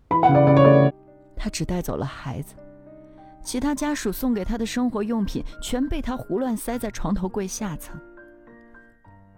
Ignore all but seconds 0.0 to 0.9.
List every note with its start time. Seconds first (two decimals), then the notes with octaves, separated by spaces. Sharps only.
0.11 E3 B5
0.23 F#5
0.29 C#3
0.35 D5
0.47 C#3 D5
0.57 C#5
0.65 A3 D5